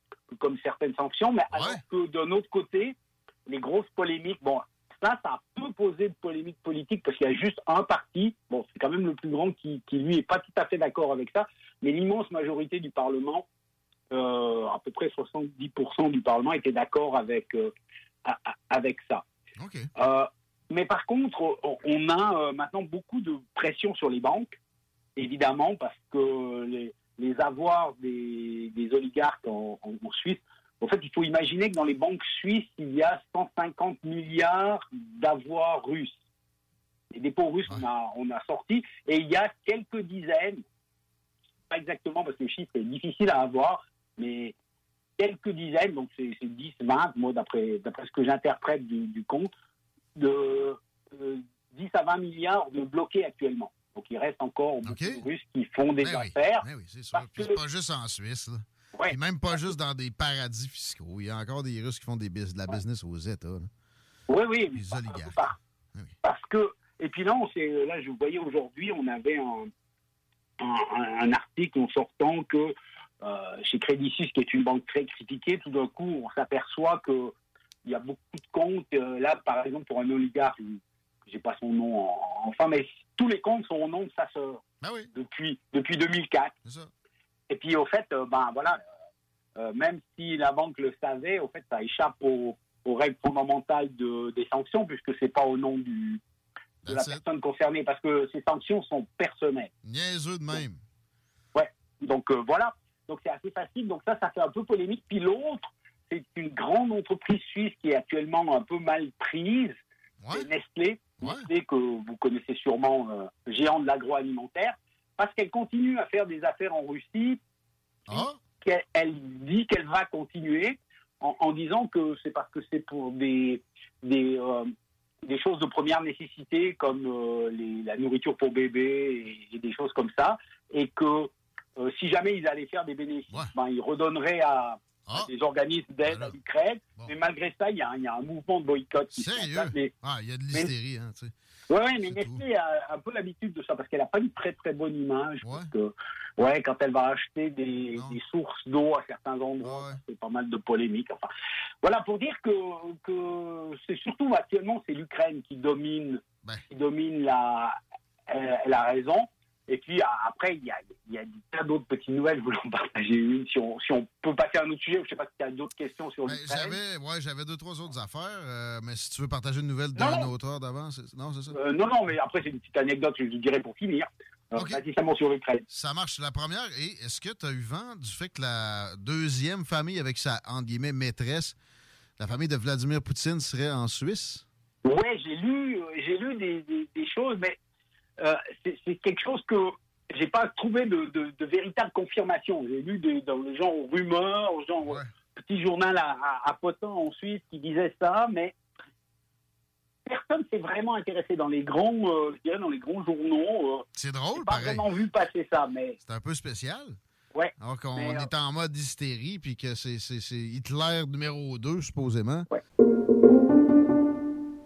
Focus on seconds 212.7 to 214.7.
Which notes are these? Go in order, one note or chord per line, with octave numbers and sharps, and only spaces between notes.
A#3
A#3
A#3
C4
D4
D4
D4